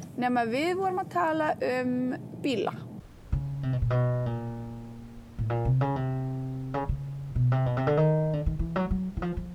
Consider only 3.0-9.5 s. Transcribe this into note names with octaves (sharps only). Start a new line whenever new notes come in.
C#3
C3
B2
A#2
B2
A#2
A2
A#2
C3
C#3
C3
C#3
C#3
B2
C3
B2
C3
D3
D#3
D3
D#3
E3
F#3
F#3
E3
F3
F3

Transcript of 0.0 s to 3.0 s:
nema við vorum að tala um bíla